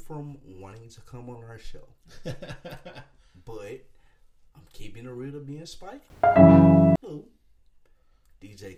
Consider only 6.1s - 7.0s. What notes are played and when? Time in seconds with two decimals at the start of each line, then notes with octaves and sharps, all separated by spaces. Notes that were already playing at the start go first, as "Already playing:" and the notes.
6.23 F5
6.36 F#2 C#3 E3 E5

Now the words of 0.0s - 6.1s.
from wanting to come on our show. but I'm keeping it real to being Spike